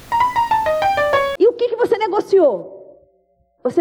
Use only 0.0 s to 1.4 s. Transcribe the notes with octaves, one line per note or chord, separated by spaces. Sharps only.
A#5
B5
A#5
A5
D#5
G5
D5
C#5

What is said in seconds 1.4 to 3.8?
E o que, que você negociou? Você